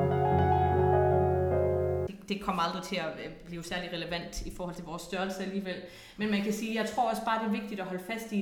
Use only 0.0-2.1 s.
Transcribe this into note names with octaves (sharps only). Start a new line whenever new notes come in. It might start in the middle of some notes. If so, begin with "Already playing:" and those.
Already playing: F2 C#3 F#3 C#5 F5
F#5
G#5
F2
F#5
G#5
F#5
C#3 F#3
G#5
D#5 F#5
F2 C#5 F5
C#3 F#3 C5 D#5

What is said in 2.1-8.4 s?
Det, det kommer aldrig til at øh, blive særlig relevant i forhold til vores størrelse alligevel. Men man kan sige, jeg tror også bare, det er vigtigt at holde fast i,